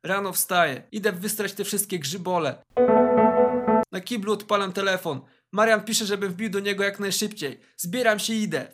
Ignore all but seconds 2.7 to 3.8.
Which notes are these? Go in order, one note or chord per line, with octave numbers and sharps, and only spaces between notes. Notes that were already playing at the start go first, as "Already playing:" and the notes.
B3
A3
B3
A3
B3
A3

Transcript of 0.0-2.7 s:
Rano wstaję. Idę wystrać te wszystkie grzybole.